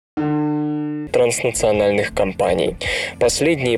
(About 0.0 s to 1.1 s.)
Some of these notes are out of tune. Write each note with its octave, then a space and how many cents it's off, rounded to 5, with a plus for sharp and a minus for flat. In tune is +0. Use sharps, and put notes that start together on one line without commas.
D3 +35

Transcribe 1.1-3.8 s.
транснациональных компаний. Последние